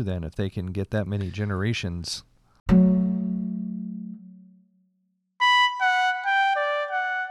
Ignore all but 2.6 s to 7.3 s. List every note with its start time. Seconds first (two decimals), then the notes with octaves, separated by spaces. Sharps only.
2.69 F#3 A3
5.41 B5
5.81 F#5
6.26 G5
6.56 D5
6.91 F#5